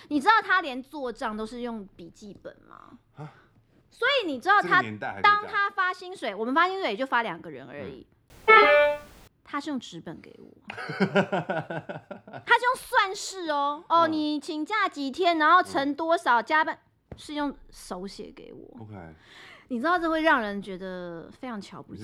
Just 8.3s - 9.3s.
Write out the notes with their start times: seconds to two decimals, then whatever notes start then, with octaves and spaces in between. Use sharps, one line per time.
8.48 A4
8.55 G#4
8.62 D4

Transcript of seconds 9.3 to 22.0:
他是用纸本给我， 他是用算式哦哦，哦你请假几天，然后乘多少加班，是用手写给我。OK，你知道这会让人觉得非常瞧不起。